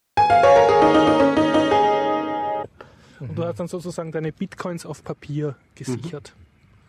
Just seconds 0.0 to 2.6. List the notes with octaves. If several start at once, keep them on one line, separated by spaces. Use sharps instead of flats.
G#5
F5
C#5
A#4
G#4
D#4
D#4
D#4
C#4
D#4
D#4
G#4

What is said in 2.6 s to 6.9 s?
ab. Und du hast dann sozusagen deine Bitcoins auf Papier gesichert.